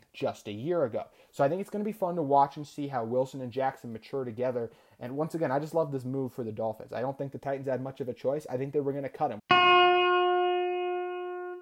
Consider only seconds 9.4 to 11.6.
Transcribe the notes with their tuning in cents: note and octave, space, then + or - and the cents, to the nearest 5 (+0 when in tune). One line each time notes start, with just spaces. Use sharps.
F4 +45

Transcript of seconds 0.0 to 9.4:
just a year ago. So I think it's going to be fun to watch and see how Wilson and Jackson mature together. And once again, I just love this move for the Dolphins. I don't think the Titans had much of a choice. I think they were going to cut him.